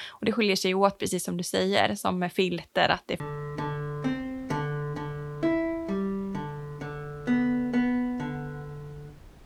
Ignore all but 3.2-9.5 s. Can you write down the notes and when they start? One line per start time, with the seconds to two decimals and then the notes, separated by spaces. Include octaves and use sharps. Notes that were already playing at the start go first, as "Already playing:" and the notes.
Already playing: D3
3.58 D3
4.04 C4
4.50 D3
4.96 D3
5.43 E4
5.89 G3
6.35 D3
6.81 D3
7.27 B3
7.74 B3
8.20 D3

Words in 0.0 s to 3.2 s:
Och det skiljer sig åt, precis som du säger, som med filter, att det är